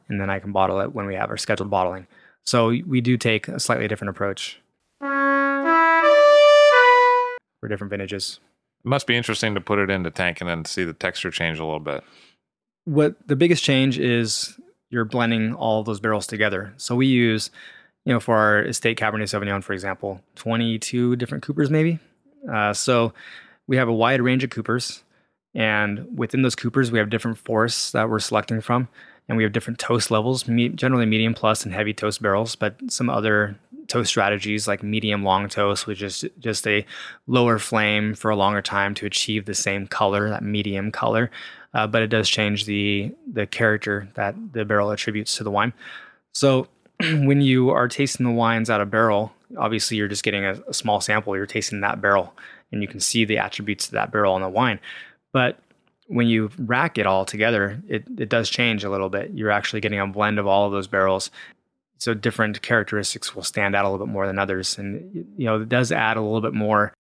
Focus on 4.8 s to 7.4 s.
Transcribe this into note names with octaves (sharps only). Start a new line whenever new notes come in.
C#4
E4
D5
B4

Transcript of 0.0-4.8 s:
And then I can bottle it when we have our scheduled bottling. So we do take a slightly different approach